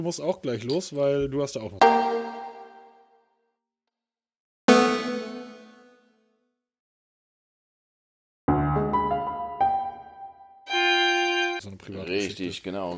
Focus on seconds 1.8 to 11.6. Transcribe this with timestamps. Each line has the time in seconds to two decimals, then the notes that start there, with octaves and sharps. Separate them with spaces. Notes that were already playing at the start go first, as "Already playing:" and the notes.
1.81 A#3 G4
4.68 A3 B3
8.48 D2
8.76 G#3
8.93 B5
9.11 F5
9.27 B5
9.61 G5
10.68 F4 G5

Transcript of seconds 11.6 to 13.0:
so eine private Richtig, genau,